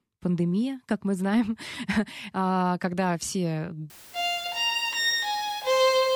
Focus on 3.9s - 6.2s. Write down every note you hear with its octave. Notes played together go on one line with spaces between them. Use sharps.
F5
A#5
A#6
G#5
C5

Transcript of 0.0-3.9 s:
пандемия, как мы знаем, а, когда все